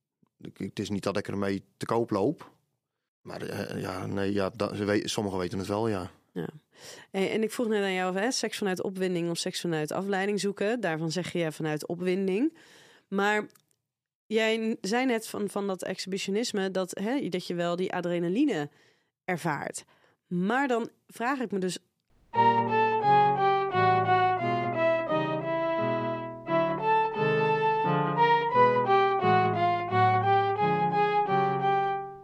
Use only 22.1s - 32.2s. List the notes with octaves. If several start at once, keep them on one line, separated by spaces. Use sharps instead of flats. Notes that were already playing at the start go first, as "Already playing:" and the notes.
A#2 G3 A#4 A#5
A4 A5
C#3 F#3 G#4 G#5
G4 G5
A2 E3 G3 F#4 F#5
F#4 F#5
B2 G#3 F4 F5
E4 E5
C#3 E3 G3 D#4 D#5
E4 E5
B2 G#3
D3 F#3 E4 E5
A4 A5
C3 D#3 G#3 A4 A5
D3 F3 G#3
A#4 A#5
B2 G#3 B4 B5
G4 G5
A2 E3 G#3 F#4 F#5
F4 F5
A2 F#3 F#4 F#5
G4 G5
D3 F3 G#3 G#4 G#5
G#4 G#5
C#3 F#3 G4 G5
G4 G5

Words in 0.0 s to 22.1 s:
Ik- Het is niet dat ik ermee te koop loop. Maar eh, ja, nee, ja, sommigen weten het wel, ja. En, en ik vroeg net aan jou, hè, seks vanuit opwinding of seks vanuit afleiding zoeken. Daarvan zeg je ja, vanuit opwinding. Maar jij zei net van, van dat exhibitionisme dat, hè, dat je wel die adrenaline ervaart. Maar dan vraag ik me dus